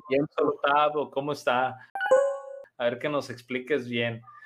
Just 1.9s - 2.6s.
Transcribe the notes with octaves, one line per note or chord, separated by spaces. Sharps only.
G5
F#6
G#5
C5
C#5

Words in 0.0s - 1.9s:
un solo tab, o ¿cómo está?